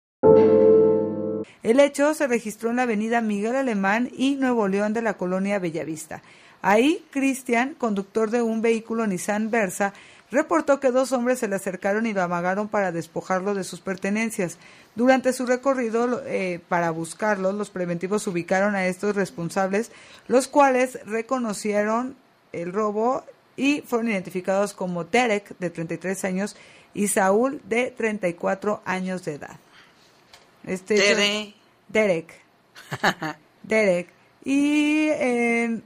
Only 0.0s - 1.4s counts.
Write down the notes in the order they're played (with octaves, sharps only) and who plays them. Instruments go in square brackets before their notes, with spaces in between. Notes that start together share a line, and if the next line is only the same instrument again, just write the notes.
[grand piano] G#2 E3 A3 D4 F4 [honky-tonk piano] A4 C5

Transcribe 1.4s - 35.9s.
El hecho se registró en la avenida Miguel Alemán y Nuevo León de la colonia Bellavista. Ahí, Cristian, conductor de un vehículo Nissan Versa, reportó que dos hombres se le acercaron y lo amagaron para despojarlo de sus pertenencias. Durante su recorrido eh, para buscarlo, los preventivos ubicaron a estos responsables, los cuales reconocieron el robo y fueron identificados como Derek, de 33 años, y Saúl, de 34 años de edad. Este Tere. Derek. Derek. Y en